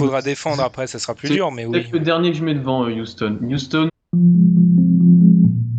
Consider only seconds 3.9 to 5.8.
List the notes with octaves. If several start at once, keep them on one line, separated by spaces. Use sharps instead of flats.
F3
G#3
F3
C4
F3
G#3
A#2